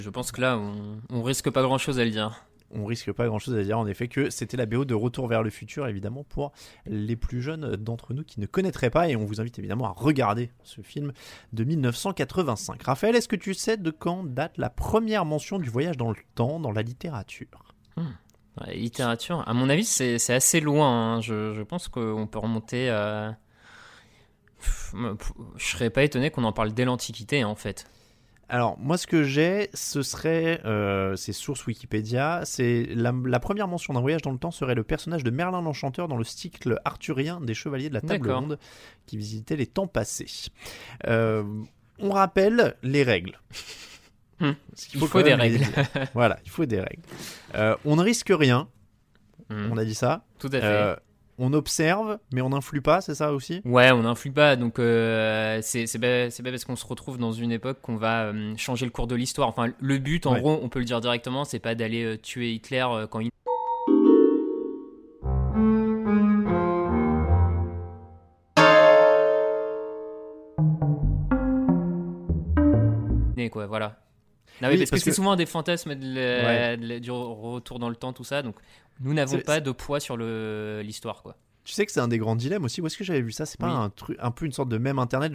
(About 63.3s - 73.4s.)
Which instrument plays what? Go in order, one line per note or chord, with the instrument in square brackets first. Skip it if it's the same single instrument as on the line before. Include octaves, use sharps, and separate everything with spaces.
[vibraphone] B4 A5 A#5
A#5
A#3 C#4 D#4 F4 G4 G#4
C#4 D#4 E4 F#4 A4 A#4
[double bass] C2
A3
G#3
F3
D#2
F2
[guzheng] D#4 A4 C#5 F5 C6
[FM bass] D#3
D3
F#1
C4
F3
D#2
D4
A2
A#1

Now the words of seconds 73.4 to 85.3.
naît, quoi. Voilà. Ah oui, Oui, parce, parce que c'est souvent des fantasmes de Ouais. du retour dans le temps, tout ça. Donc, nous n'avons pas de poids sur l'histoire, quoi. Tu sais que c'est un des grands dilemmes aussi. Où est-ce que j'avais vu ça? C'est pas Oui. un truc, un peu une sorte de même internet.